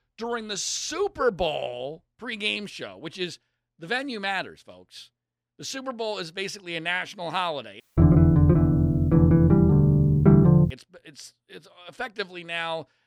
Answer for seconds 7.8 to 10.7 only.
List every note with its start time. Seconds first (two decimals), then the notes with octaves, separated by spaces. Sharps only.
7.97 F1 E2 D3 E3
8.12 F3
8.17 E3
8.36 D3
8.50 F3
8.55 F1 E2 D3 E3
9.12 F1 E2 D3 E3
9.31 E3
9.50 E3 G3
9.69 E1 D2 D3
10.26 E1 D2 D3 E3 G3
10.45 D3 F3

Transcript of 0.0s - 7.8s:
during the Super Bowl pregame show, which is the venue matters, folks. The Super Bowl is basically a national holiday.